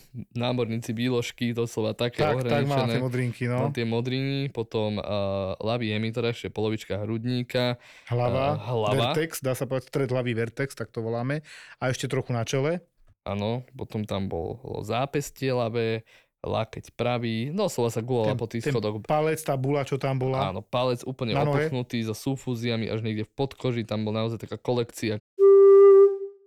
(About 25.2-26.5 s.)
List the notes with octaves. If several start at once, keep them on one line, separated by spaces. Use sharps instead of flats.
G4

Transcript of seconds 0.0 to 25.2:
námorníci výložky, doslova také Tak, tak má ohraničené. tie modrinky, No. Tie modriny, potom uh, ľavý emitor, ešte polovička hrudníka, Hlava, Eh, hlava. vertex, dá sa povedať stred hlavy vertex, tak to voláme. A ešte trochu na čele. áno, potom tam bol, bolo zápestie ľavé, lakeť pravý, no slova sa gulovala po tých ten schodoch. palec, tá bula, čo tam bola. Áno, palec úplne opuchnutý so súfúziami až niekde v podkoži, tam bol naozaj taká kolekcia